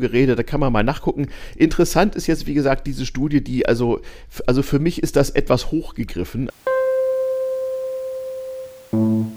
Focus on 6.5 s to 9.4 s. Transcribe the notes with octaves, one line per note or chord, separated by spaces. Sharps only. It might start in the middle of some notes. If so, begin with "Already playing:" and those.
C5
A2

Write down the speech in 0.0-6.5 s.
geredet, da kann man mal nachgucken. Interessant ist jetzt, wie gesagt, diese Studie, die, also, also für mich ist das etwas hochgegriffen.